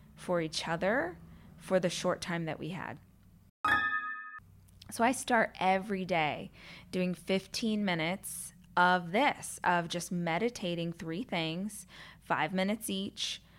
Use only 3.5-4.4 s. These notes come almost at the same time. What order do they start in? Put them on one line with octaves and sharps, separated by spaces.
D#6 G#6 A6